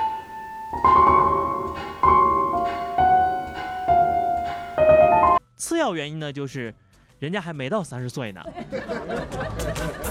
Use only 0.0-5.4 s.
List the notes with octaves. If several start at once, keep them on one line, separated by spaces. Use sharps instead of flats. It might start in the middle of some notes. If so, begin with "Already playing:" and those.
Already playing: A5
A#5
C6
C#6
C#6
C#6
C6
C#6
F5
F#5
F5
D#5
D#5
F5
A5
C6